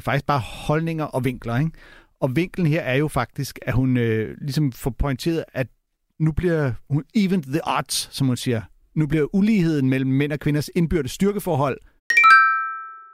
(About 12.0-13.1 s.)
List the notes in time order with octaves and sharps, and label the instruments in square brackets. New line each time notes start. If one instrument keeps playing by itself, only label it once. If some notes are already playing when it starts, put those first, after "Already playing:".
[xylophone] A#6
D7
E6
G6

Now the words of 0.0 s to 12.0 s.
er faktisk bare holdninger og vinkler, ikke? Og vinklen her er jo faktisk, at hun øh, ligesom får pointeret, at nu bliver hun even the odds, som hun siger. Nu bliver uligheden mellem mænd og kvinders indbyrdes styrkeforhold